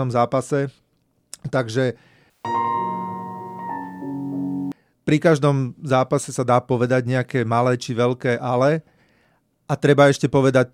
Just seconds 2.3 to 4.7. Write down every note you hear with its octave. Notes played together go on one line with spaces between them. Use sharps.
A#2 A#5
C6
A#5
F#3
A#2
F#3
A#5
F#2 A5
C#3 F#3
F#2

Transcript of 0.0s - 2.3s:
tom zápase, Takže